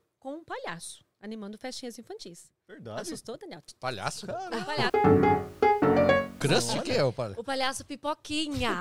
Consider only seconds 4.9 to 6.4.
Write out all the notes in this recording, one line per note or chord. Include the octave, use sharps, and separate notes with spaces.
G#4
G#1 F#2 D3 A4
G#4
G#4
F#1 F#2 D3 F#3 A4
D5
C#5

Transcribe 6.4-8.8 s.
Crust que é o palhaço? O palhaço Pipoquinha.